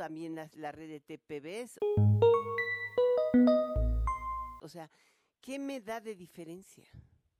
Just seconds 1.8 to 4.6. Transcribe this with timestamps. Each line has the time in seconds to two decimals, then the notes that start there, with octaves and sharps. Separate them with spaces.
1.82 G#4
1.97 G#2
2.22 A#4
2.34 C#6
2.58 B6
2.98 B4
3.18 D#5
3.34 B3
3.47 D#5
3.76 A1
4.07 C6